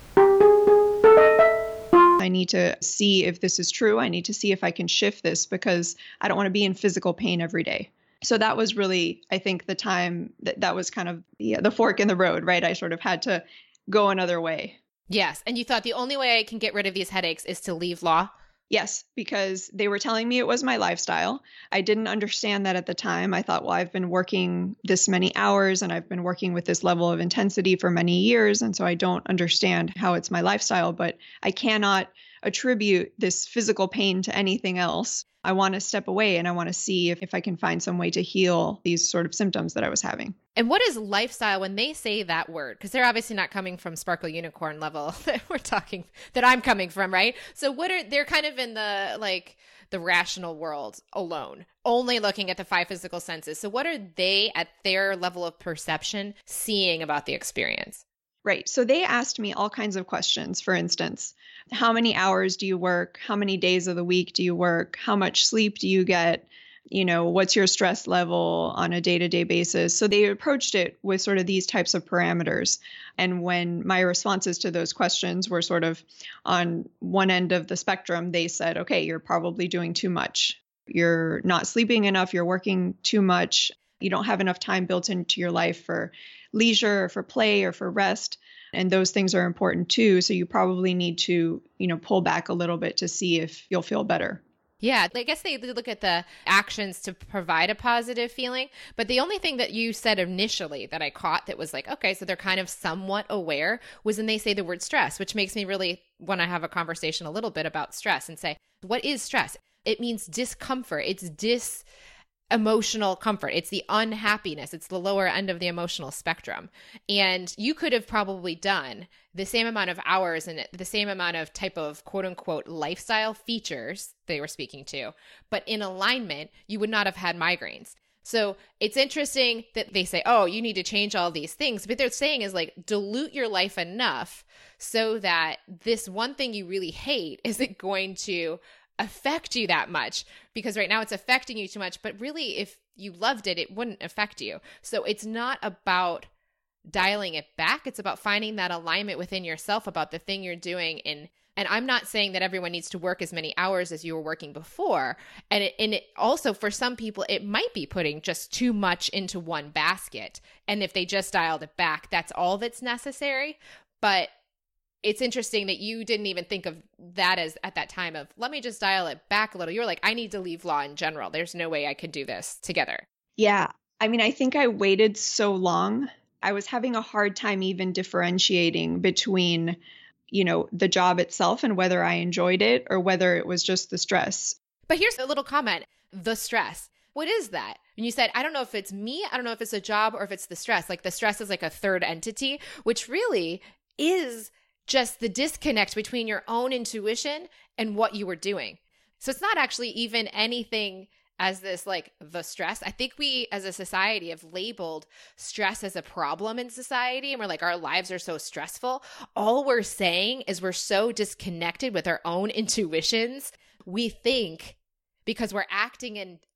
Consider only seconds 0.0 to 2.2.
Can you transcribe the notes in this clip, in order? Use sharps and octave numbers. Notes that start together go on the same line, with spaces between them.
G4
G#4
G#4
A4
D#5
E5
F4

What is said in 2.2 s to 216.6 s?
I need to see if this is true. I need to see if I can shift this because I don't want to be in physical pain every day. So that was really, I think, the time that that was kind of the, the fork in the road, right? I sort of had to go another way. Yes. And you thought the only way I can get rid of these headaches is to leave law? Yes, because they were telling me it was my lifestyle. I didn't understand that at the time. I thought, well, I've been working this many hours and I've been working with this level of intensity for many years. And so I don't understand how it's my lifestyle, but I cannot attribute this physical pain to anything else. I want to step away and I want to see if, if I can find some way to heal these sort of symptoms that I was having. And what is lifestyle when they say that word? Because they're obviously not coming from sparkle unicorn level that we're talking that I'm coming from, right? So what are they're kind of in the like the rational world alone, only looking at the five physical senses. So what are they at their level of perception seeing about the experience? Right. So they asked me all kinds of questions. For instance, how many hours do you work? How many days of the week do you work? How much sleep do you get? You know, what's your stress level on a day to day basis? So they approached it with sort of these types of parameters. And when my responses to those questions were sort of on one end of the spectrum, they said, okay, you're probably doing too much. You're not sleeping enough. You're working too much you don't have enough time built into your life for leisure or for play or for rest and those things are important too so you probably need to you know pull back a little bit to see if you'll feel better yeah, I guess they look at the actions to provide a positive feeling. But the only thing that you said initially that I caught that was like, okay, so they're kind of somewhat aware was when they say the word stress, which makes me really want to have a conversation a little bit about stress and say, what is stress? It means discomfort. It's dis emotional comfort. It's the unhappiness. It's the lower end of the emotional spectrum. And you could have probably done the same amount of hours and the same amount of type of quote unquote lifestyle features they were speaking to, but in alignment, you would not have had migraines. So it's interesting that they say, oh, you need to change all these things. But they're saying is like dilute your life enough so that this one thing you really hate isn't going to affect you that much because right now it's affecting you too much. But really, if you loved it, it wouldn't affect you. So it's not about dialing it back. It's about finding that alignment within yourself about the thing you're doing and and I'm not saying that everyone needs to work as many hours as you were working before. And it, and it also for some people it might be putting just too much into one basket. And if they just dialed it back, that's all that's necessary. But it's interesting that you didn't even think of that as at that time of let me just dial it back a little. You're like, I need to leave law in general. There's no way I could do this together. Yeah. I mean, I think I waited so long. I was having a hard time even differentiating between you know, the job itself and whether I enjoyed it or whether it was just the stress. But here's a little comment the stress. What is that? And you said, I don't know if it's me, I don't know if it's a job or if it's the stress. Like the stress is like a third entity, which really is just the disconnect between your own intuition and what you were doing. So it's not actually even anything as this like the stress. I think we as a society have labeled stress as a problem in society and we're like our lives are so stressful. All we're saying is we're so disconnected with our own intuitions. We think because we're acting in